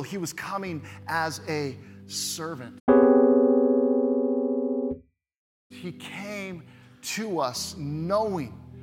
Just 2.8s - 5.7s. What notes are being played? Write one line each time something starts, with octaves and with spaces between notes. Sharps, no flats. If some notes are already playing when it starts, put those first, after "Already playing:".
B3 C4 G4 G#4 B4 C#5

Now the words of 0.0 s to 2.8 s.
He was coming as a servant.